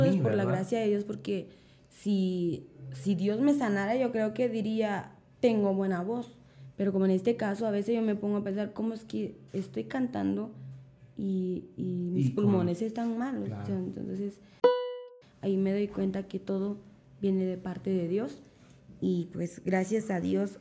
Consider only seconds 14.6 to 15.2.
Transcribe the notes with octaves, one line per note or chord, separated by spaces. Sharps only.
B4